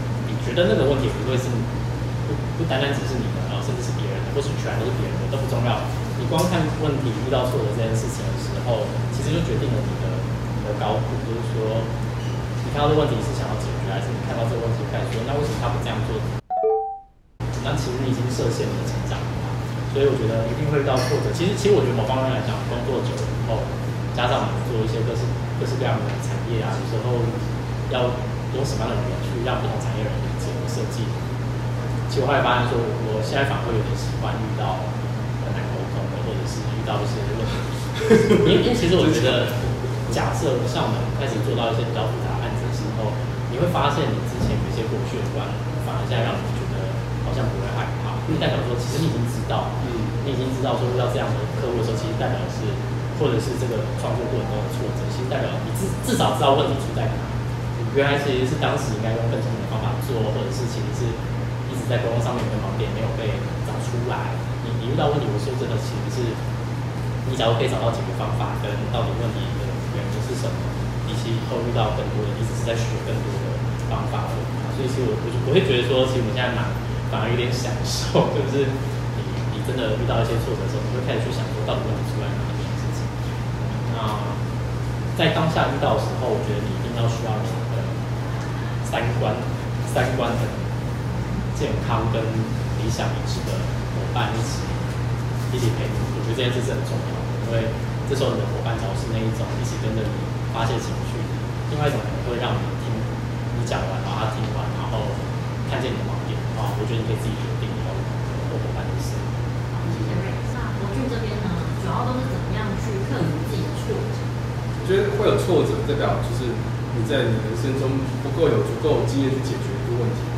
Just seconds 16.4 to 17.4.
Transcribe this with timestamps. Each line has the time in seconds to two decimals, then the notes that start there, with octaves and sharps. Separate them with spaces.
16.50 F#5
16.57 E5
16.63 A4
16.70 G5